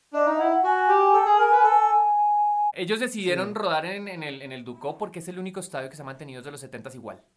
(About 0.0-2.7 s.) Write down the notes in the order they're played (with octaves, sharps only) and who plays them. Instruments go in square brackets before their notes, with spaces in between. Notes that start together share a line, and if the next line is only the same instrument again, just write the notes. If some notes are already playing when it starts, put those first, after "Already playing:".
[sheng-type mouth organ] D4 [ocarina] D#5
[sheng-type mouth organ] D#4 [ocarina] E5
[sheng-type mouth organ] E4 [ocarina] F#5
[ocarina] F#5
[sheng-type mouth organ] F#4 [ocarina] G#5
[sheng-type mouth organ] G4
A4
G#4
A#4
B4
A4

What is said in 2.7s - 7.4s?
Ellos decidieron rodar en, en el, en el Ducó porque es el único estadio que se ha mantenido desde los 70 igual.